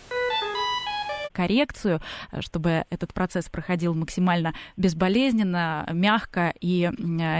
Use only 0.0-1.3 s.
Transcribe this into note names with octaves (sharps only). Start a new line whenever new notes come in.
B4
A5
G#4
B5
G#5
D5